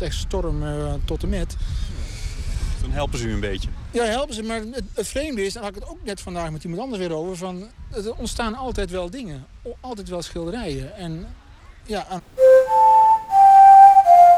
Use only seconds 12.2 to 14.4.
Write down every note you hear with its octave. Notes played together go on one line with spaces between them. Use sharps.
C5
A5
G5
F5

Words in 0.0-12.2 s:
echt storm eh, tot en met. Dan helpen ze u een beetje. Ja, helpen ze. Maar het, het vreemde is, daar had ik het ook net vandaag met iemand anders weer over... van er ontstaan altijd wel dingen. Altijd wel schilderijen. En ja, aan